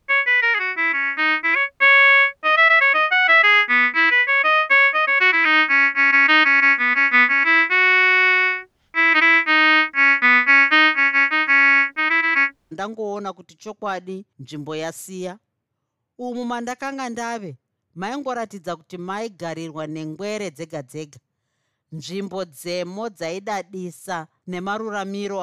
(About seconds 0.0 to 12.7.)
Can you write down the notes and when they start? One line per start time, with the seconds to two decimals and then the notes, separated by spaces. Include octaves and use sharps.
0.09 C#5
0.27 B4
0.42 A#4
0.55 G#4
0.60 F#4
0.77 E4
0.93 C#4
1.18 D#4
1.44 E4
1.55 C#5
1.81 C#5
2.44 D#5
2.57 E5
2.69 E5
2.81 C#5
2.94 D#5
3.11 F#5
3.28 E5
3.44 G#4
3.69 B3
3.95 E4
4.11 B4
4.28 C#5
4.44 D#5
4.70 C#5
4.94 D#5
5.07 C#5
5.20 F#4
5.33 E4
5.45 D#4
5.70 C#4
5.96 C#4
6.12 C#4
6.29 D#4
6.45 C#4
6.61 C#4
6.79 B3
6.95 C#4
7.12 B3
7.29 C#4
7.45 E4
7.71 F#4
8.96 E4
9.14 D#4
9.21 E4
9.47 D#4
9.96 C#4
10.22 B3
10.47 C#4
10.71 D#4
10.97 C#4
11.13 C#4
11.31 D#4
11.48 C#4
11.97 D#4
12.10 E4
12.23 E4
12.35 C#4